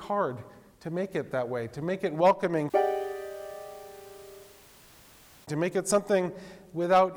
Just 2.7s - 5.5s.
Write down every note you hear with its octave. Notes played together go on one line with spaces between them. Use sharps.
G4 G#4 D5 D#5 F#5 G5